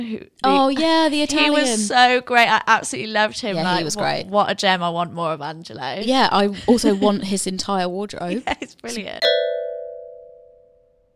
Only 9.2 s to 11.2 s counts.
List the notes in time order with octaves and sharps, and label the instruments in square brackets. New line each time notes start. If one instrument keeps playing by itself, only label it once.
[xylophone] B4 C5 D5 E5